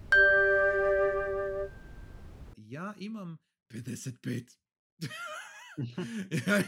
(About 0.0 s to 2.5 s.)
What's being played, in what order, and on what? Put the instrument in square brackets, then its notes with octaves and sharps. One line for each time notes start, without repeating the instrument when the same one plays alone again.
[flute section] G4 D5 [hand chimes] G6